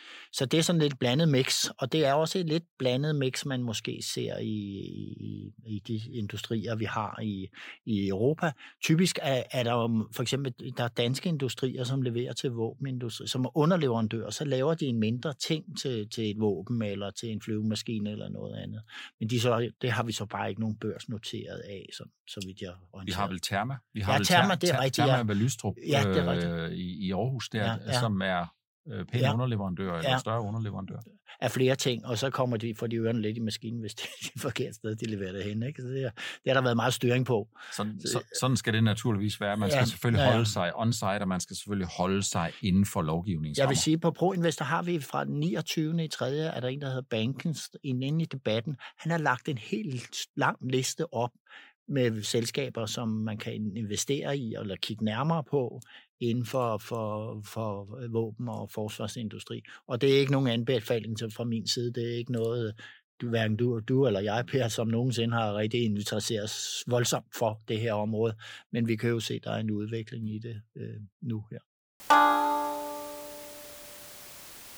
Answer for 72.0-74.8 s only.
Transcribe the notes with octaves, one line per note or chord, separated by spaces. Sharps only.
D4 F4 G#4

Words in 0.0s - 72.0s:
så det er sådan lidt blandet mix, og det er også et lidt blandet mix, man måske ser i, i, i de industrier, vi har i, i Europa. Typisk er, er der for eksempel der er danske industrier, som leverer til våbenindustri, som er underleverandører, så laver de en mindre ting til, til et våben eller til en flyvemaskine eller noget andet. Men de så, det har vi så bare ikke nogen børsnoteret af, så, så vidt jeg orienterer. Vi har vel Therma? Vi har ja, vel Therma, det er rigtigt. Therma ved Lystrup ja, det er rigtigt. Øh, i, i Aarhus, der, ja, ja. som er øh, pæne ja. underleverandører, eller ja. større underleverandører. Af flere ting, og så kommer de, får de ørerne lidt i maskinen, hvis det er et forkert sted, de leverer det hen. Ikke? Så det, er, det har der været meget styring på. Sådan, så, sådan skal det naturligvis være. Man skal ja, selvfølgelig ja, ja. holde sig on-site, og man skal selvfølgelig holde sig inden for lovgivningen. Jeg vil sige, på ProInvestor har vi fra den 29. i 3. er der en, der hedder Bankens, inde i debatten. Han har lagt en helt lang liste op med selskaber, som man kan investere i eller kigge nærmere på inden for, for, for våben- og forsvarsindustri. Og det er ikke nogen anbefaling fra min side. Det er ikke noget, du, hverken du, du eller jeg, Per, som nogensinde har rigtig interesseret os voldsomt for det her område. Men vi kan jo se, at der er en udvikling i det øh, nu her.